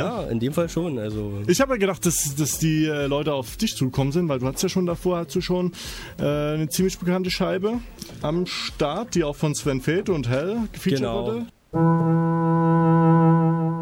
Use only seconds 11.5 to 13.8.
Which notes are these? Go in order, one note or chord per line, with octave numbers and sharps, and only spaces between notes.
E3
E3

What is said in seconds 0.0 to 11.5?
Ja, in dem Fall schon. Also Ich habe ja gedacht, dass, dass die äh, Leute auf dich zugekommen sind, weil du hast ja schon davor hast du schon äh, eine ziemlich bekannte Scheibe am Start, die auch von Sven Feld und Hell gefeatured genau, wurde.